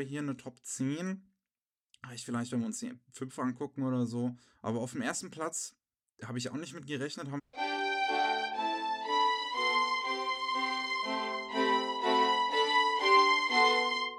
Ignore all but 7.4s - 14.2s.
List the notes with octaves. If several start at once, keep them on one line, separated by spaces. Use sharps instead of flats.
D4 G4 G5
A3 D4 F#4 A4
A3 C4 E4 A5
D4 A4 B5
B3 F#4 A4 C6
C4 G4 C6
C4 G4
A3 C4 G4
A3 C4 G4 B5
A3 C4 F#4 A4 B5
D4 A4 B5
D4 G4 C6
B3 F#4 A4 C6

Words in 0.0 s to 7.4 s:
hier eine Top 10. Ich vielleicht, wenn wir uns die 5 angucken oder so. Aber auf dem ersten Platz, habe ich auch nicht mit gerechnet, haben